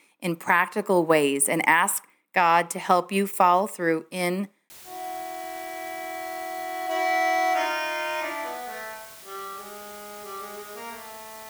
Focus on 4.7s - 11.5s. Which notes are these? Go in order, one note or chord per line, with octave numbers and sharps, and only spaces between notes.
E4 F#4
E4 F#4
D#4 F4
D4 E4
B3
A3
G3
G#3
G3
G#3
G#3
A#3
A3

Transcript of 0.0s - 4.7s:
in practical ways and ask God to help you follow through in